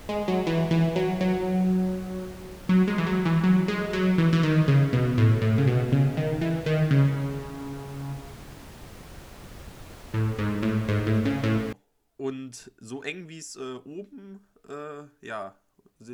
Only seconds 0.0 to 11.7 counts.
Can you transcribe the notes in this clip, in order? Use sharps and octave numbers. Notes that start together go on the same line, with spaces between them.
G#3
F#3
E3
E3
F#3
F#3
F#3
G#3
E3
F#3
E3
F#3
G#3
F#3
E3
E3
D#3
C#3
B2
A2
A2
C#3
B2
C#3
D#3
E3
D#3
C#3
A2
G#2
A2
G#2
A2
C#3
A2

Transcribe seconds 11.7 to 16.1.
Genau. Und so eng wie es äh, oben äh, ja,